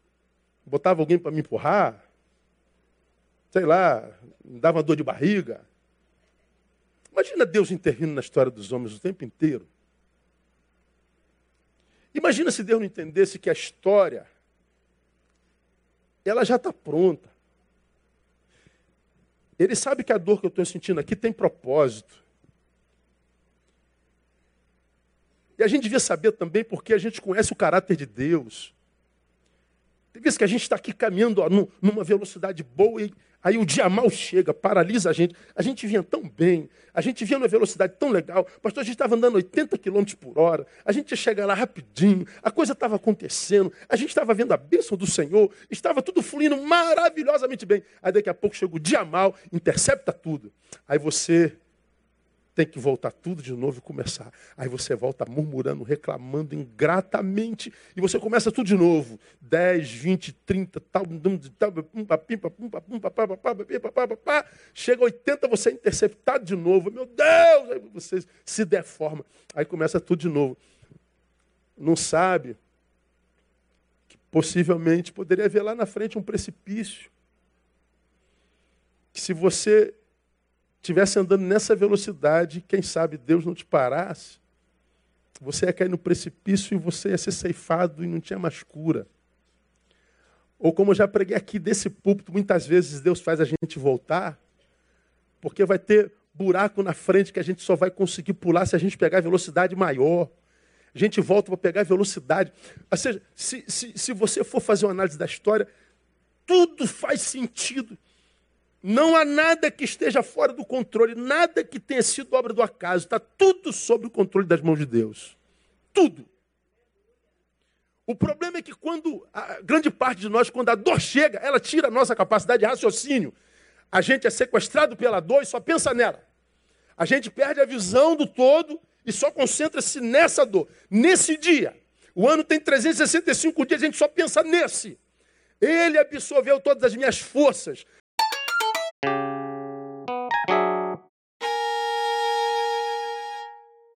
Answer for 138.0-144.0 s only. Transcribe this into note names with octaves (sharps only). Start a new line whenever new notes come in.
A5
C#5
F6
A4
E5
C#3 G4
B3
G#5 A#5
F#3 D4 G#4 E5
A#4 G#5